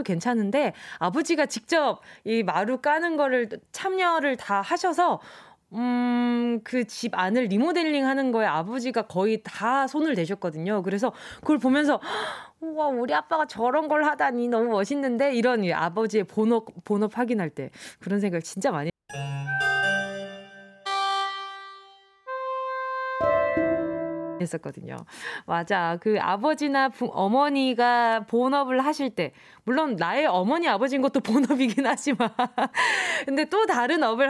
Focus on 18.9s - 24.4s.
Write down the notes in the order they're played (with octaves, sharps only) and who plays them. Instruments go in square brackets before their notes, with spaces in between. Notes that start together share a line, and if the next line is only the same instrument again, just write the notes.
[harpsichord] C#3 G#5
[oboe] G5
[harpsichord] G4 F5 D#6
G3 D5
[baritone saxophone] G4
[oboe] C5
[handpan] D5 E5
E4